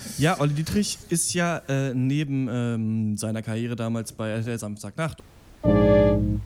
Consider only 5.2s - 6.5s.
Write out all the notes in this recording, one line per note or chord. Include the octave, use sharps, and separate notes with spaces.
A#1 G#2 D4 G#4 D5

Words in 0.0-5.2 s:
Ja, Olli Dietrich ist ja äh, neben ähm, seiner Karriere damals bei der Samstagnacht